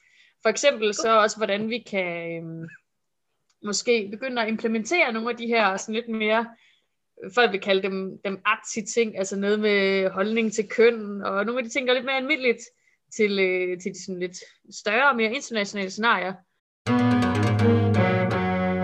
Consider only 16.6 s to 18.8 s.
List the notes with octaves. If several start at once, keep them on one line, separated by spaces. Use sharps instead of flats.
B2 B3
A#2
G#2
F#2
G#2
A#2
G#2
G#2 A#3
A#2 F#3
F#2 F#3